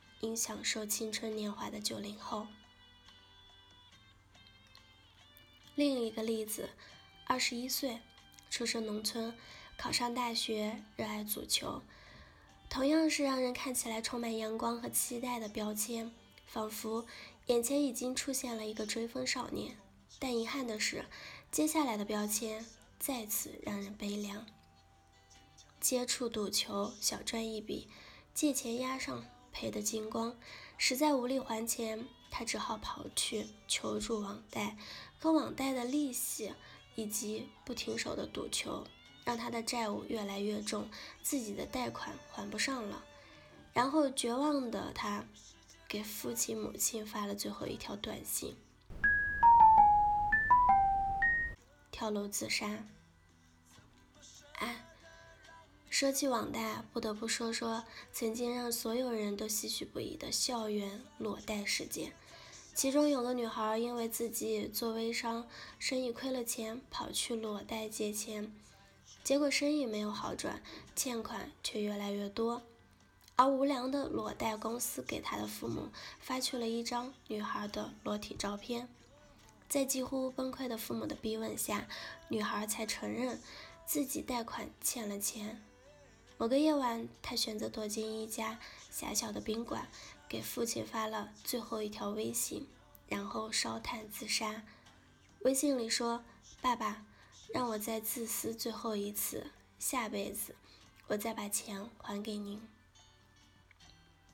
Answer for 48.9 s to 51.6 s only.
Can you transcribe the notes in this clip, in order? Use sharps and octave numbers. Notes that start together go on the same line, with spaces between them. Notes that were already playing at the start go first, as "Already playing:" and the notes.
G#6
A#5
A5
G#5
A6
B5
G5
A#6